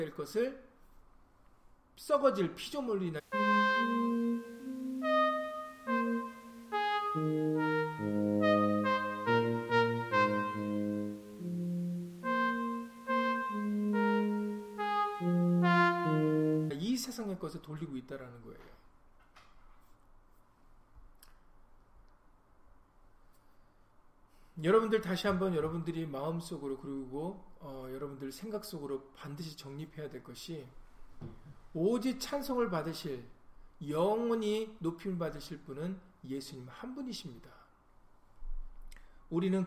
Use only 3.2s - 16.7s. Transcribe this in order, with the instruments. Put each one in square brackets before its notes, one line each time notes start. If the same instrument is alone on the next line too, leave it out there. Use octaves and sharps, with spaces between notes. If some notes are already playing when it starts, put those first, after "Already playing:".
[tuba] G#3 [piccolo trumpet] C5
[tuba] A#3
C4
[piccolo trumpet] D#5
[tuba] A#3 [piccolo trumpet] C5
[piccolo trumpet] G#4
[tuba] D#3
[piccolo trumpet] A#4
[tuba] G#2
[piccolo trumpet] D#5
C5
[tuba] A#2 [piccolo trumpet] A#4
[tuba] A#2 [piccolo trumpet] A#4
[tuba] G#2 [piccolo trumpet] C5
[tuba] G#2
F3
[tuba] A#3 [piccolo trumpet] C5
[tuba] A#3 [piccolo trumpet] C5
[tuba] G#3
[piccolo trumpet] A#4
G#4
[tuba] F3
[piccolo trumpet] F4
[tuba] D#3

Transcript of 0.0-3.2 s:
될 것을 썩어질 피조물이나